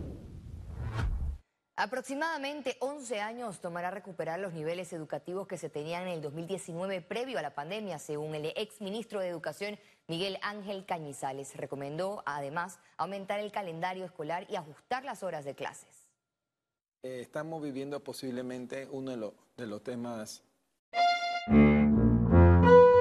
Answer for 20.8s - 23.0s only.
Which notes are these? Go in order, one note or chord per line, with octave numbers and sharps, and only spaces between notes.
F5
D2
A#1
F2
B4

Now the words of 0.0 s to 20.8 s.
Aproximadamente 11 años tomará recuperar los niveles educativos que se tenían en el 2019 previo a la pandemia, según el ex ministro de Educación Miguel Ángel Cañizales. Recomendó además aumentar el calendario escolar y ajustar las horas de clases. Eh, estamos viviendo posiblemente uno de los, de los temas